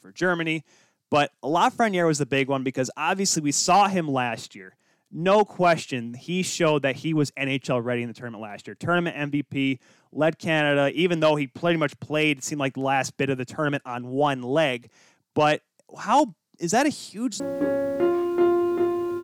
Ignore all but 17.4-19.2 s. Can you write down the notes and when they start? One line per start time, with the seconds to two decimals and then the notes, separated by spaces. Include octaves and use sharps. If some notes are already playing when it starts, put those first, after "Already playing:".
Already playing: F3 C#4
17.61 C#4
18.00 F4
18.38 F4
18.77 F4